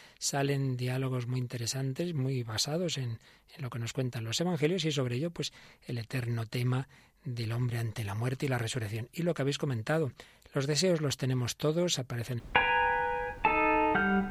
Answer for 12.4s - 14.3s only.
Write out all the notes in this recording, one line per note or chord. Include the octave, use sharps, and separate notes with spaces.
B4 G5 G#5 A#5
D#4 A4 A5
G3 F#5 F6 G6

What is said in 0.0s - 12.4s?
salen diálogos muy interesantes, muy basados en, en lo que nos cuentan los evangelios y sobre ello, pues, el eterno tema del hombre ante la muerte y la resurrección. Y lo que habéis comentado, los deseos los tenemos todos, aparecen